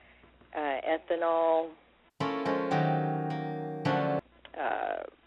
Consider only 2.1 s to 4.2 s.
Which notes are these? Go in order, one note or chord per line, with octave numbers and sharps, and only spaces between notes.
A3 A#3 C#4 E4 F4
F3 G#3 A3 C#4
D#3 F#3 A#3 G4
A#3
D3 F3 F#3 A3 C#4 D4